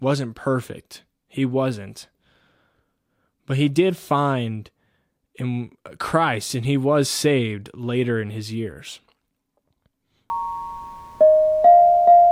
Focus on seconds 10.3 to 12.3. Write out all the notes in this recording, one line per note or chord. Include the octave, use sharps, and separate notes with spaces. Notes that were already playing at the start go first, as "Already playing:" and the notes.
Already playing: A#5 C#6
D#5
F5
F5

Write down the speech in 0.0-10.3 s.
Wasn't perfect. He wasn't. But he did find in Christ and he was saved later in his years.